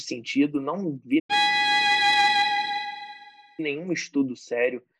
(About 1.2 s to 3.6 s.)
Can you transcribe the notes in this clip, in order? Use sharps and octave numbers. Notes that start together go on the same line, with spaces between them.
G#5 B6